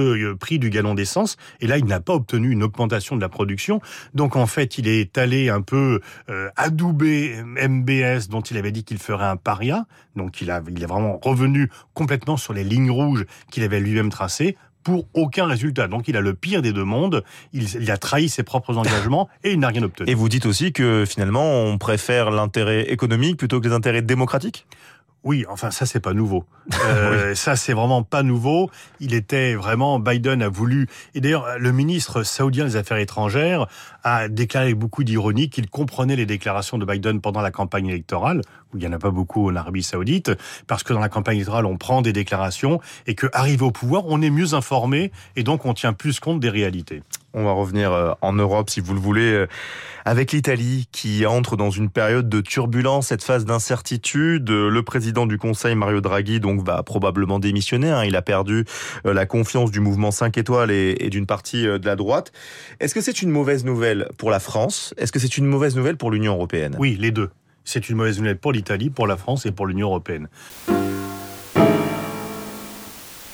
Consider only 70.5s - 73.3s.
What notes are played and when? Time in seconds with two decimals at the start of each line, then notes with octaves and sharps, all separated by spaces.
70.68 G2 F4
71.56 G#1 D3 E3 A3 D#4 G#4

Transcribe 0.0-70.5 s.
euh, prix du gallon d'essence, et là il n'a pas obtenu une augmentation de la production. Donc en fait, il est allé un peu euh, adouber MBS, dont il avait dit qu'il ferait un paria. Donc il a, il est vraiment revenu complètement sur les lignes rouges qu'il avait lui-même tracées pour aucun résultat. Donc il a le pire des deux mondes, il, a trahi ses propres engagements et il n'a rien obtenu. Et vous dites aussi que finalement on préfère l'intérêt économique plutôt que les intérêts démocratiques? Oui, enfin ça c'est pas nouveau. Euh, Ça c'est vraiment pas nouveau. Il était vraiment Biden a voulu et d'ailleurs le ministre saoudien des Affaires étrangères a déclaré avec beaucoup d'ironie qu'il comprenait les déclarations de Biden pendant la campagne électorale où il y en a pas beaucoup en Arabie Saoudite parce que dans la campagne électorale on prend des déclarations et que arrivé au pouvoir on est mieux informé et donc on tient plus compte des réalités. On va revenir euh, en Europe, si vous le voulez, euh, avec l'Italie qui entre dans une période de turbulence, cette phase d'incertitude. Le président du Conseil, Mario Draghi, donc va probablement démissionner. Hein. Il a perdu euh, la confiance du mouvement 5 étoiles et d'une partie de la droite. Est-ce que c'est une mauvaise nouvelle pour la France? Est-ce que c'est une mauvaise nouvelle pour l'Union européenne? Oui, les deux c'est une mauvaise nouvelle pour l'Italie, pour la France et pour l'Union européenne.